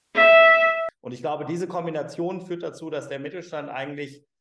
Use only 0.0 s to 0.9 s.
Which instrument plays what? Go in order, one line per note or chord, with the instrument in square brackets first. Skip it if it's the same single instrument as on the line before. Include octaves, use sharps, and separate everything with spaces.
[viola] E5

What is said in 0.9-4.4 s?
Und ich glaube, diese Kombination führt dazu, dass der Mittelstand eigentlich